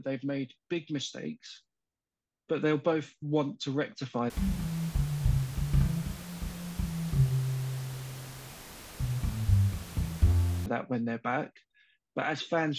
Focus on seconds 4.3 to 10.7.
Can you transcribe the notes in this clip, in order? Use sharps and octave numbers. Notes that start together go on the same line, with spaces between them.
G3
F3
E3
D3
B2
C3
D3
D3
E3
F3
F3
E3
B2
C3
B2
A2
G2
F2
E2
F2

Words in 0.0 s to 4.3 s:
they've made big mistakes, but they'll both want to rectify